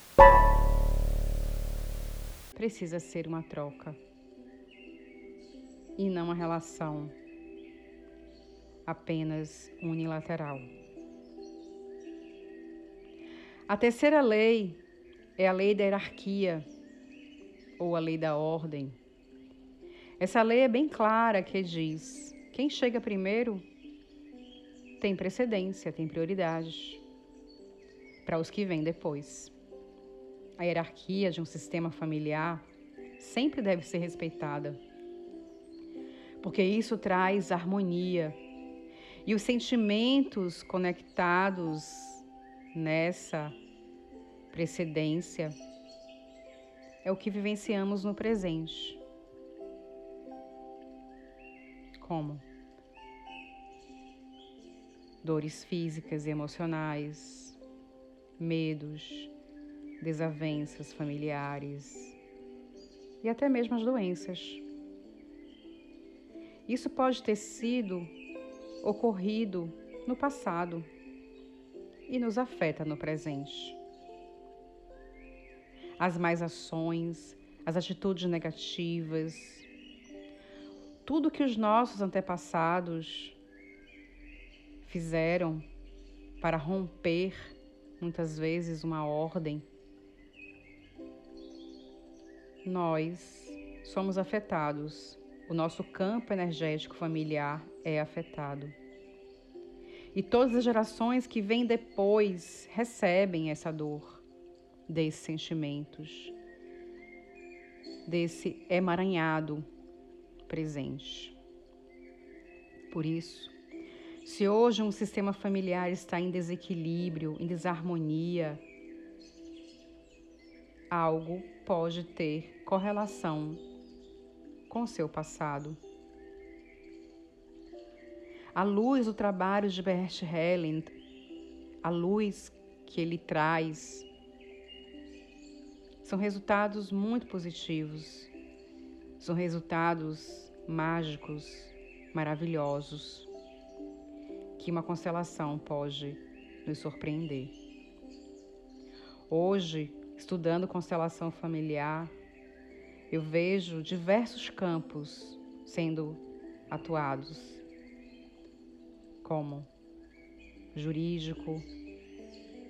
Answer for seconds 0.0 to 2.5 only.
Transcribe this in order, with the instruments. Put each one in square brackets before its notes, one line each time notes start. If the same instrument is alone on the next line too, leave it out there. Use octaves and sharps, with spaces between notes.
[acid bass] D1 [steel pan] C#5 A5 B5